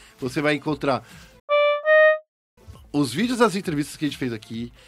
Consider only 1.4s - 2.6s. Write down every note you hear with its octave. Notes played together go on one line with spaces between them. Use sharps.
D5
D#5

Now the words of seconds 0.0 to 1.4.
Você vai encontrar